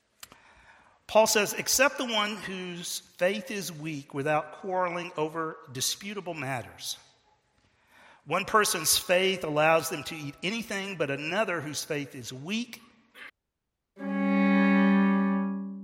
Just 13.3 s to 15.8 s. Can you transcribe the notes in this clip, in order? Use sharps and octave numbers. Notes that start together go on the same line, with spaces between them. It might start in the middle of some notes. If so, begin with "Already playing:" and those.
G3 C#4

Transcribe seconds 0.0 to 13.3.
Paul says, Except the one whose faith is weak without quarreling over disputable matters. One person's faith allows them to eat anything, but another whose faith is weak